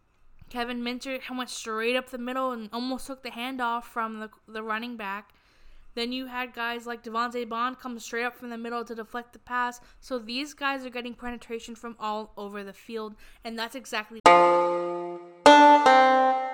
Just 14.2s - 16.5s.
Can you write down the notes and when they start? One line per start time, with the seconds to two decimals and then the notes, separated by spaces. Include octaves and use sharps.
14.26 F3
15.46 D4
15.86 C4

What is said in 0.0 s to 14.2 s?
Kevin Minter went straight up the middle and almost took the handoff from the, the running back. Then you had guys like Devante Bond come straight up from the middle to deflect the pass. So these guys are getting penetration from all over the field, and that's exactly